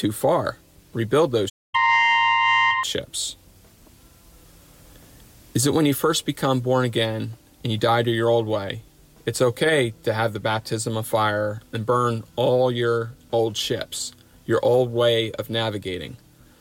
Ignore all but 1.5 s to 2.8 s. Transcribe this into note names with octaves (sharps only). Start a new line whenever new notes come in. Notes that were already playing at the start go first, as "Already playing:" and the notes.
A#5 C6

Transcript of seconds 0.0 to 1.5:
too far. Rebuild those